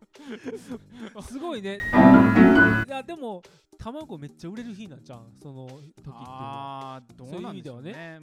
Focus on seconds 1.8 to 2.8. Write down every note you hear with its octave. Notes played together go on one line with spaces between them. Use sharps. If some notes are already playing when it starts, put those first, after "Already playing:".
Already playing: A#6
B2 G3 C4 E4
A2 F6
F#3 A3 C#4
A2 F#6